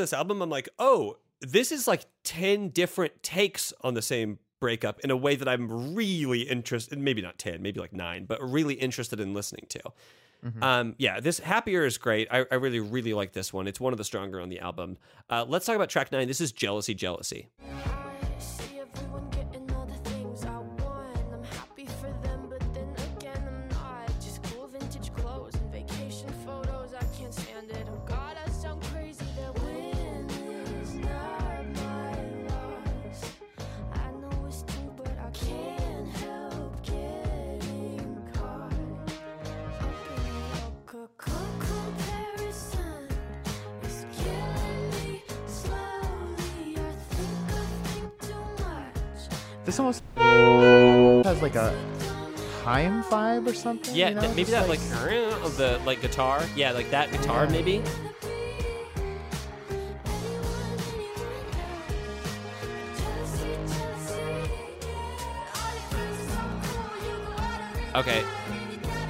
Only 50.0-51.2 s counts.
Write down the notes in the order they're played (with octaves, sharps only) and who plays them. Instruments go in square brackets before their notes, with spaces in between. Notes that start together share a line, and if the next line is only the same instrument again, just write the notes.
[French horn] B2 [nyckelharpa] A#4
[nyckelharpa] B4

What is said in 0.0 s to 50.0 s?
to this album, I'm like, oh, this is like 10 different takes on the same breakup in a way that I'm really interested maybe not 10, maybe like nine, but really interested in listening to. Um, yeah, this Happier is great. I, I really, really like this one. It's one of the stronger on the album. Uh, let's talk about track nine. This is Jealousy, Jealousy. Almost